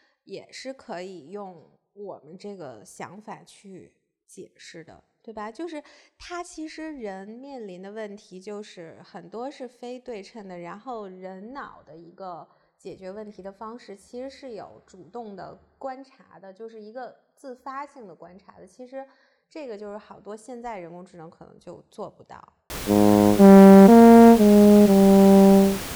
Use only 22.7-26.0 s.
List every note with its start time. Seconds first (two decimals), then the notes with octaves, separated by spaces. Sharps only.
22.88 G#2
23.39 G3
23.88 A#3
24.39 G#3
24.88 G3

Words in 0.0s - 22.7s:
也是可以用我们这个想法去解释的，对吧？就是他其实人面临的问题就是很多是非对称的，然后人脑的一个解决问题的方式其实是有主动的观察的，就是一个自发性的观察的。其实这个就是好多现在人工智能可能就做不到。